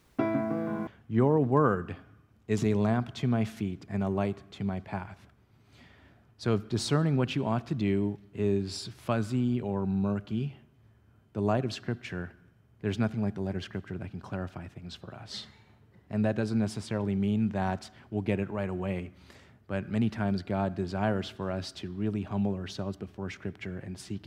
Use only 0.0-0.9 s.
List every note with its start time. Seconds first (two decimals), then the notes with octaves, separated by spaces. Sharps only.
0.19 A2 E4
0.35 A2
0.50 E3
0.66 G#3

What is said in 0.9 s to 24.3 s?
Your word is a lamp to my feet and a light to my path. So, if discerning what you ought to do is fuzzy or murky, the light of Scripture, there's nothing like the light of Scripture that can clarify things for us. And that doesn't necessarily mean that we'll get it right away. But many times God desires for us to really humble ourselves before Scripture and seek